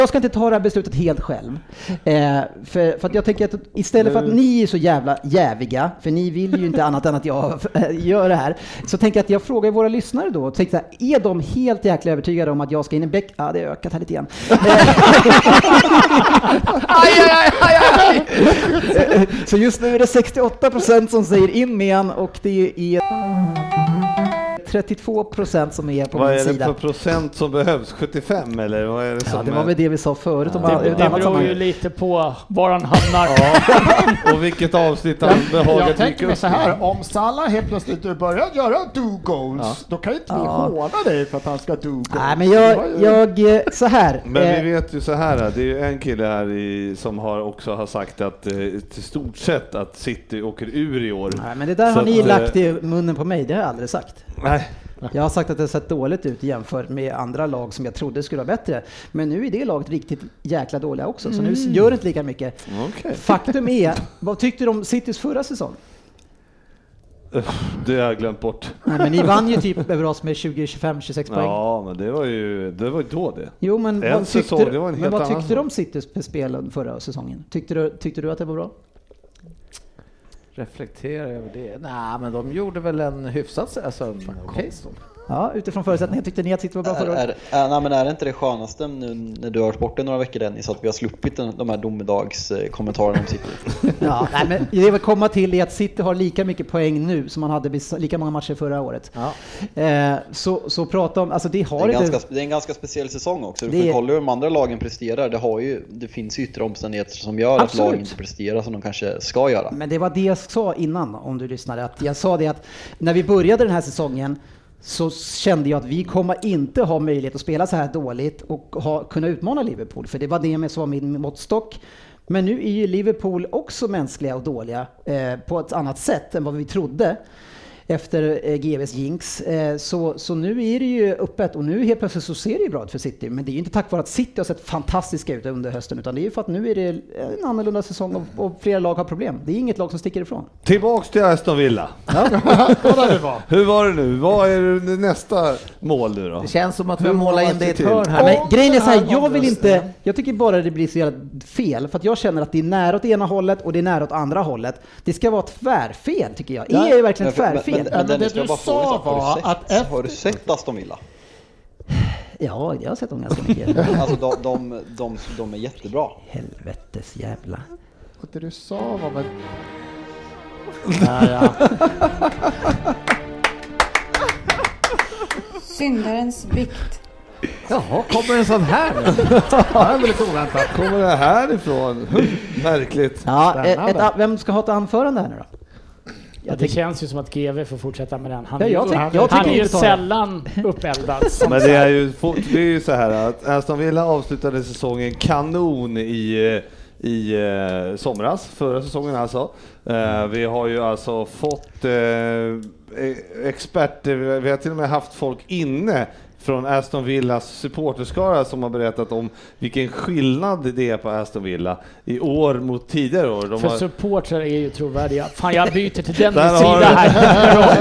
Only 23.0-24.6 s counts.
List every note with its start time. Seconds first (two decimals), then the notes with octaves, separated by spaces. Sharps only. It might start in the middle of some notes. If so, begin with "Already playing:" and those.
Already playing: G4
23.10 A3
23.22 G3
23.33 F#3
23.44 E3
23.56 D#3 F#4
23.71 G4
23.76 D#3
23.87 E3 A4
23.96 F#3
24.02 G4
24.17 G3 E4
24.25 F#4
24.31 E4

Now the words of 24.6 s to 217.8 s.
32 procent som är på Vad min är det sida. för procent som behövs? 75 eller vad är det Ja, det var väl det vi sa förut om Det, det beror ju lite på var han hamnar. Och vilket avsnitt han behagar Jag tänker mig så här, om Salah helt plötsligt börjar göra do-goals, då kan ju inte vi Ja. håna dig för att han ska do-goals. Nej, men jag, jag, eh, så här. Men eh, vi vet ju så här, det är ju en kille här i, som har också har sagt att eh, till stort sett att City åker ur i år. Nej, men det där Så har ni att, lagt eh, i munnen på mig, det har jag aldrig sagt. Nej, Jag har sagt att det har sett dåligt ut jämfört med andra lag som jag trodde skulle vara bättre. Men nu är det laget riktigt jäkla dåliga också, så nu gör det inte lika mycket. okej. Faktum är, vad tyckte du om Citys förra säsong? Det har jag glömt bort. Nej, men ni vann ju typ över oss med 20, 25, 26 poäng. Ja, men det var ju det var ju då det. Jo, men En vad tyckte, säsong, det var en men helt vad annan tyckte du om. Citys spel förra säsongen? Tyckte du, tyckte du att det var bra? Reflektera över det. Nej, men de gjorde väl en hyfsat alltså, en okej stund. Ja, utifrån förutsättningar tyckte ni att City var bra förra Är, året? är, är, nej, men är det inte det skönaste nu när du har varit borta några veckor Dennis, att vi har sluppit den, de här domedagskommentarerna om City? Ja, nej, men det jag vill komma till är att City har lika mycket poäng nu som man hade lika många matcher förra året. Ja. Eh, så, så prata om, alltså det Det har är, en inte... ganska, det är en ganska speciell säsong också. Du Det får är- kolla hur de andra lagen presterar. Det, har ju, det finns ju yttre omständigheter som gör att Absolut. lagen inte presterar som de kanske ska göra. Men det var det jag sa innan, om du lyssnade. Att jag sa det att när vi började den här säsongen så kände jag att vi kommer inte ha möjlighet att spela så här dåligt och ha, kunna utmana Liverpool. För det var det som var min måttstock. Men nu är ju Liverpool också mänskliga och dåliga eh, på ett annat sätt än vad vi trodde efter eh, GVs jinx. Eh, så, så nu är det ju öppet och nu helt plötsligt så ser det ju bra ut för City. Men det är ju inte tack vare att City har sett fantastiska ut under hösten utan det är ju för att nu är det en annorlunda säsong och, och flera lag har problem. Det är inget lag som sticker ifrån. Tillbaks till Aston Villa. Var. Hur var det nu? Vad är det nästa mål nu då? Det känns som att vi många in det i ett hörn Ja, här. men Om grejen är så här, jag vill inte, jag tycker bara det blir så jävla fel, för att jag känner att det är nära åt ena hållet och det är nära åt andra hållet. Det ska vara tvärfel tycker jag. Ja, E är verkligen tvärfel. Men- Ja, men Dennis, det jag du sa var sett- att efter- Har du sett Aston Villa? Ja, jag har sett dem ganska mycket. Alltså de, de, de, de är jättebra. Helvetes jävla. Och det du sa var väl... Ja, ja. Syndarens bikt. Jaha, kommer en sån här nu? Det här är lite oväntat. Kommer det här ifrån? Märkligt. Ja, ett, Spännande. ett, vem ska ha ett anförande här nu då? Ja, det känns ju som att GV får fortsätta med den. Han Ja, jag tyck- han, jag han är ju sällan uppeldad. Men det är ju, det är ju så här att Aston Villa avslutade säsongen kanon i, i eh, somras, förra säsongen alltså. Eh, vi har ju alltså fått eh, eh, experter, vi har till och med haft folk inne från Aston Villas supporterskara som har berättat om vilken skillnad det är på Aston Villa i år mot tidigare år. De För har, supportrar är ju trovärdiga. Fan, jag byter till den Där har sida du- här.